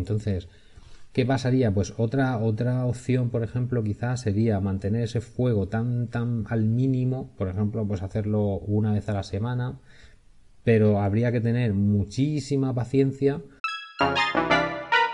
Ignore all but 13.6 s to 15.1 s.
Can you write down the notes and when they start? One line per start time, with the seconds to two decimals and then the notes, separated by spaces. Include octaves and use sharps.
13.64 E6 G#6
13.99 F2 C#3 F6
14.16 G#5 A#5 C6 D#6 A6
14.35 B1 E3
14.50 C2 E3 D4 D5 F5 B6
14.92 A#4 B4 A#5 B5